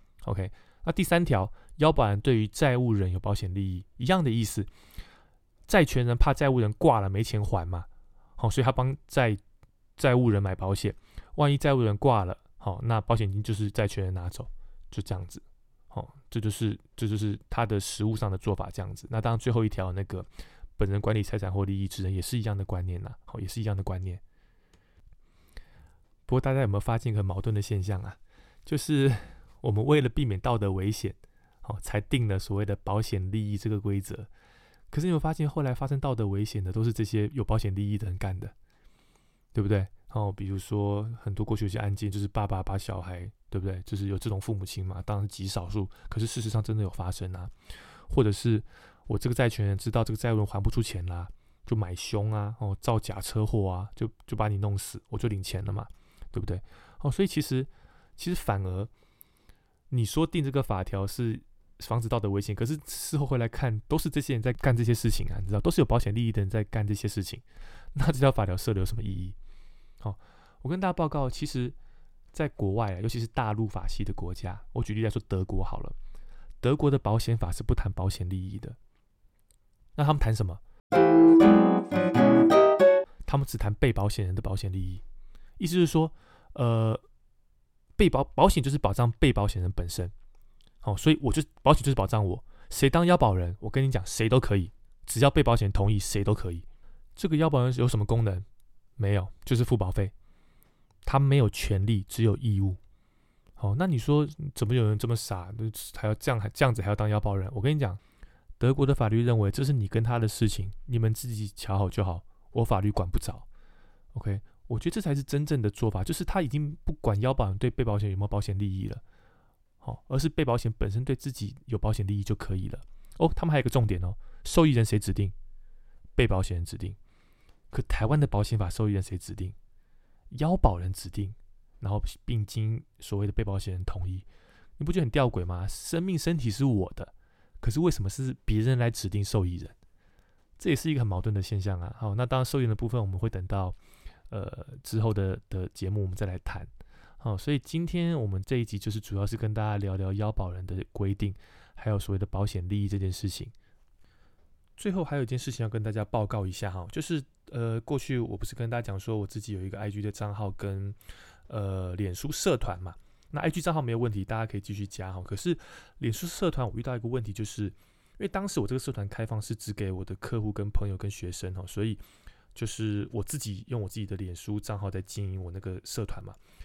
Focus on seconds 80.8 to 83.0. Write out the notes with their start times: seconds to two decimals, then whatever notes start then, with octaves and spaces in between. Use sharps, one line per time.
80.92 E3 A3 G4 A4 C5 F5
81.40 F#3 G#3 B3 C4 F#4 D5
81.91 F3 F#3 D4
82.14 B2 D3 E3 G#3 C#4 F#4
82.50 G4 A4 A#4 D#5 E5 G5
82.79 F#4 C#5 A5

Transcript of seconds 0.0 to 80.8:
OK。那第三条，腰保人对于债务人有保险利益，一样的意思。债权人怕债务人挂了没钱还嘛，好，所以他帮债债务人买保险。万一债务人挂了，好，那保险金就是债权人拿走，就这样子。好，这就是这就是他的实物上的做法，这样子。那当然最后一条那个本人管理财产或利益之人也是一样的观念呐，好，也是一样的观念。不过大家有没有发现一个矛盾的现象啊？就是。我们为了避免道德危险，好，才定了所谓的保险利益这个规则。可是你会发现，后来发生道德危险的，都是这些有保险利益的人干的，对不对？哦，比如说很多过去有些案件，就是爸爸把小孩，对不对？就是有这种父母亲嘛，当然极少数，可是事实上真的有发生啊。或者是我这个债权人知道这个债务人还不出钱啦，就买凶啊，哦，造假车祸啊，就就把你弄死，我就领钱了嘛，对不对？哦，所以其实其实反而。你说定这个法条是防止道德危险，可是事后回来看，都是这些人在干这些事情啊，你知道，都是有保险利益的人在干这些事情，那这条法条设的有什么意义？好，我跟大家报告，其实在国外啊，尤其是大陆法系的国家，我举例来说，德国好了，德国的保险法是不谈保险利益的。那他们谈什么？